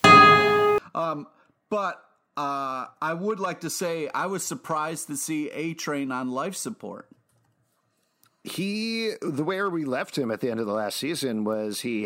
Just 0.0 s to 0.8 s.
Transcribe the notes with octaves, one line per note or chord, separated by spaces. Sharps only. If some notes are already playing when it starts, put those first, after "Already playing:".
G#4